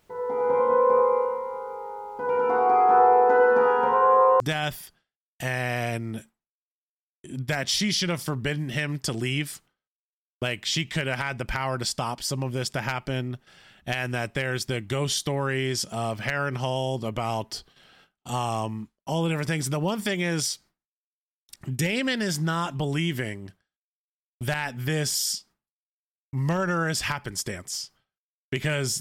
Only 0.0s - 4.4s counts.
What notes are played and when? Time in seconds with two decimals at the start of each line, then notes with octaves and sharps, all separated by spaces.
0.09 A4 B4
0.29 G#4 A#4
0.40 B4
0.50 A#4 C5
0.69 A4 B4
0.90 G#4 A#4
2.19 B4
2.29 A#4
2.39 A4
2.49 F#4 G#4
2.69 G#4 A#4
2.89 A4 B4
3.29 A4 B4
3.56 G#4 A#4
3.83 A#4 C5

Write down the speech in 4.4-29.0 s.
death and that she should have forbidden him to leave. Like she could have had the power to stop some of this to happen. And that there's the ghost stories of Harrenhal about um all the different things. And the one thing is Daemon is not believing that this murderous happenstance because